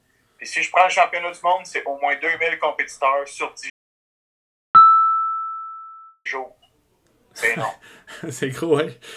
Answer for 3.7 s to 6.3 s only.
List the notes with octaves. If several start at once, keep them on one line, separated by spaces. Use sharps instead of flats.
E6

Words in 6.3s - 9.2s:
jours. C'est énorme. c'est gros, hein?